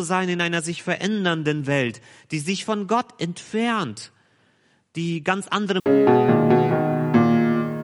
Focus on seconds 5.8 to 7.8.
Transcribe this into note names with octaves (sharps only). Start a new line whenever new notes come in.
C#3 G#3
B2
A#2 D#3
B2
B2 D#3
A#2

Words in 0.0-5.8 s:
sein in einer sich verändernden Welt, die sich von Gott entfernt, die ganz andere